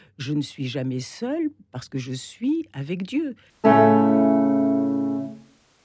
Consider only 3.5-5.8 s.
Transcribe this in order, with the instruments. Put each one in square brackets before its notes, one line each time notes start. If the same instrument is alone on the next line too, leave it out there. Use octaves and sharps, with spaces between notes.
[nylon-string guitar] A2 C#3 A3 C#4 E4 A4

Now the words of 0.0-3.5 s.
Je ne suis jamais seul parce que je suis avec Dieu.